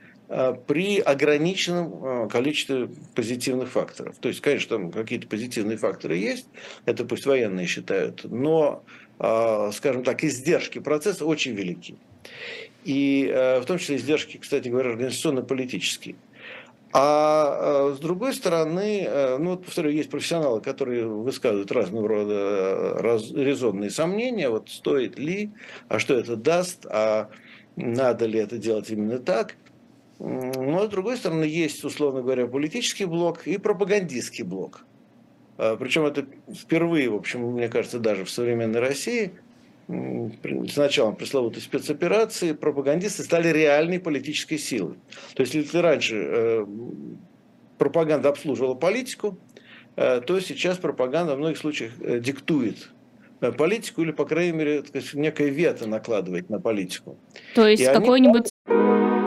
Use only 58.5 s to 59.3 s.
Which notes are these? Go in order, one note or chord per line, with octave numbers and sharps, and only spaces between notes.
G#3 B3 D#4 F#4 A#4
B4
A#4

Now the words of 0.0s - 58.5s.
при ограниченном э, количестве позитивных факторов. То есть, конечно, там какие-то позитивные факторы есть, это пусть военные считают, но, э, скажем так, издержки процесса очень велики. И в том числе издержки, кстати говоря, организационно-политические. А с другой стороны, ну, вот, повторю, есть профессионалы, которые высказывают разного рода раз, резонные сомнения, вот стоит ли, а что это даст, а надо ли это делать именно так– но, с другой стороны, есть, условно говоря, политический блок и пропагандистский блок. А, Причем это впервые, в общем, мне кажется, даже в современной России, с началом пресловутой спецоперации, пропагандисты стали реальной политической силой. То есть, если раньше э, пропаганда обслуживала политику, э, то сейчас пропаганда в многих случаях э, диктует политику или, по крайней мере, сказать, некое вето накладывает на политику. То есть какой-нибудь они...